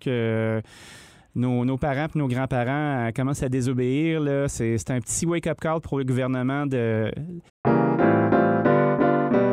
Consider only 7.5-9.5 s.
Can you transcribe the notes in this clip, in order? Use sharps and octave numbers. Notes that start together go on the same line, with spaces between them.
C#3 E3 G3 A#3
A2 E3 G3 C4 F4
A2 E3 G3 C4 F4
D3 G3 B3 D4 F4
D3 G3 B3 D4 F4
B2 G3 B3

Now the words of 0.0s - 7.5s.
que nos, nos parents et nos grands-parents euh, commencent à désobéir. Là. C'est, c'est un petit wake-up call pour le gouvernement de